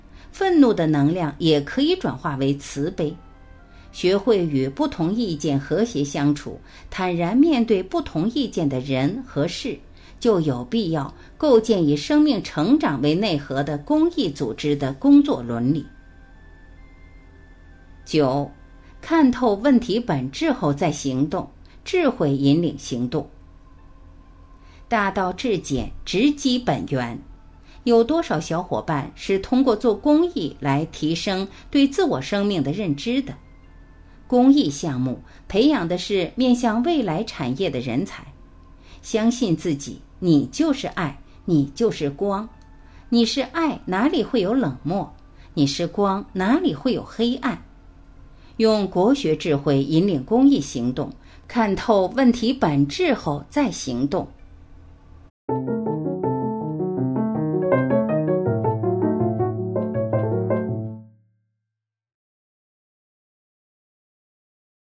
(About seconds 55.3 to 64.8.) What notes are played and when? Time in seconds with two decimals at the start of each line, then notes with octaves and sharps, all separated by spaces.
55.48 C3 A4
55.67 A3 A#4
55.86 D#3 A4
56.05 F#3 C#4
56.23 C3 A4
56.42 A3
56.61 D#3
56.79 F#3
56.97 C3
57.16 A3
57.35 D#3
57.53 F#3
57.62 C#5
57.72 C3 C5
57.90 A3 C#5
58.09 D#3 D#5
58.27 F#3 C#5
58.45 A2 A#4
58.64 A2 A4
58.83 F#3 F4
59.02 A3 D#4
59.20 A2 F4
59.39 A2 F#4
59.58 F#3
59.76 A3 C5
59.94 A2 C#5
60.13 A2 C5
60.23 A4
60.31 F#3 A#4
60.50 A3 C5
60.68 A2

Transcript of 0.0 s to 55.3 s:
愤怒的能量也可以转化为慈悲。学会与不同意见和谐相处，坦然面对不同意见的人和事。就有必要构建以生命成长为内核的公益组织的工作伦理。九，看透问题本质后再行动，智慧引领行动。大道至简，直击本源。有多少小伙伴是通过做公益来提升对自我生命的认知的？公益项目培养的是面向未来产业的人才，相信自己。你就是爱，你就是光，你是爱，哪里会有冷漠？你是光，哪里会有黑暗？用国学智慧引领公益行动，看透问题本质后再行动。